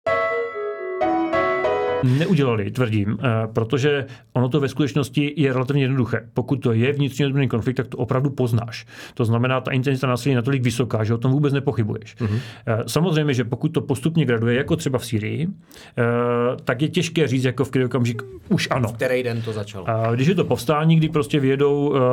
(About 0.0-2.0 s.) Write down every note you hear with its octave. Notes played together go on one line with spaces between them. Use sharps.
A#4 C#5 E5
A#4
G#4
F#4
E4 D#5 F#5
F#4 C#5 E5
G#4 B4 D#5
B4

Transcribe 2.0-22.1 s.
Neudělali, tvrdím, protože ono to ve skutečnosti je relativně jednoduché. Pokud to je vnitřní ozbrojený konflikt, tak to opravdu poznáš. To znamená, ta intenzita násilí je natolik vysoká, že o tom vůbec nepochybuješ. Mm-hmm. Samozřejmě, že pokud to postupně graduje, jako třeba v Syrii, tak je těžké říct, jako v který okamžik už ano. V který den to začalo? Když je to povstání, kdy prostě vyjedou